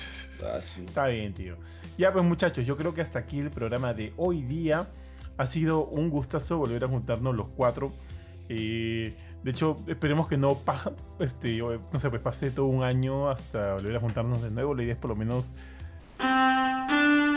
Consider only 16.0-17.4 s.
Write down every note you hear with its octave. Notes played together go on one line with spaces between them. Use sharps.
C4
D4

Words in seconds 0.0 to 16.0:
Ah. Está bien, tío. Ya pues muchachos, yo creo que hasta aquí el programa de hoy día. Ha sido un gustazo volver a juntarnos los cuatro. Eh, de hecho, esperemos que no, este, no sé, pues pase todo un año hasta volver a juntarnos de nuevo. La idea es por lo menos